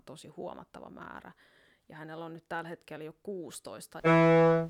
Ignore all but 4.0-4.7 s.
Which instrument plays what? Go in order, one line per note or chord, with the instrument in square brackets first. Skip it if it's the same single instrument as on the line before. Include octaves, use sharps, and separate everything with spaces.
[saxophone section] E3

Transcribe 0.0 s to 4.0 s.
tosi huomattava määrä. Ja hänellä on nyt tällä hetkellä jo 16